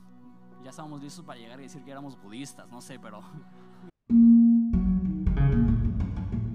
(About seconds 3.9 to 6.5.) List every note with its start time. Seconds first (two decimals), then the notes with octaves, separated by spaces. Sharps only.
4.10 A#3
4.73 F#3
5.05 D#3
5.26 D#3
5.36 C#3
5.52 A#2
5.68 A2
5.85 F2
6.00 F#2
6.16 F#2
6.32 A2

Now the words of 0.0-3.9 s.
Ya estábamos listos para llegar y decir que éramos budistas, no sé, pero,